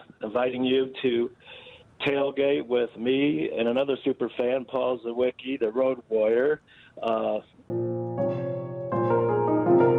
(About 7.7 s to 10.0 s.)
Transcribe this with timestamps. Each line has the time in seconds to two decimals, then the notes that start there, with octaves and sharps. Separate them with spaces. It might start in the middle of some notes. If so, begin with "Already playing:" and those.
Already playing: A#2 F3
8.18 C3 F3 C#5
8.92 A#2 F3 C5
9.10 A#4
9.29 G#4
9.47 D#4
9.66 C3 F3 F4
9.80 A#4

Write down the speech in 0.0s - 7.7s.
inviting you to tailgate with me and another super fan, Paul Zawicki, the Road Warrior. Uh,